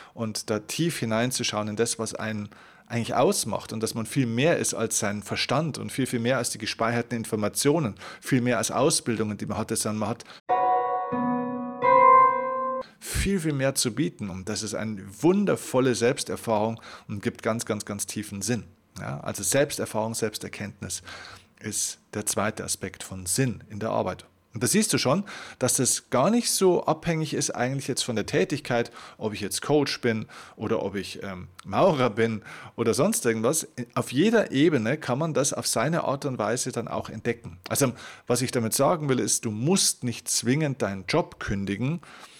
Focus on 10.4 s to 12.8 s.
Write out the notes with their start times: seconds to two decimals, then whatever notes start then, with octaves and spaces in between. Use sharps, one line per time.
10.49 B4 C#5 F#5 A#5
11.12 B3
11.82 B4 C5 B5 C6 G6